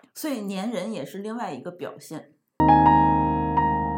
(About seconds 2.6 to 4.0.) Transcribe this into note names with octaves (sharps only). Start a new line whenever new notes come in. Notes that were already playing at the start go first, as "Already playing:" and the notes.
Already playing: D#2 D#3 C4 D#4 A#5
G#5
A#5
A#5